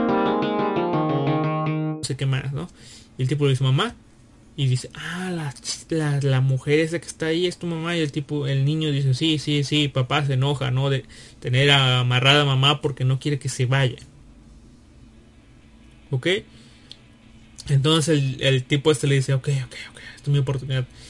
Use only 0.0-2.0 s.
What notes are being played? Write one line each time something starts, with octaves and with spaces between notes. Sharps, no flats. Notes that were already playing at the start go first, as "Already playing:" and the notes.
Already playing: A#3 C4 D#4
G3
G#3
G#3
G3
F3
D#3
C#3
D#3
D#3
D#3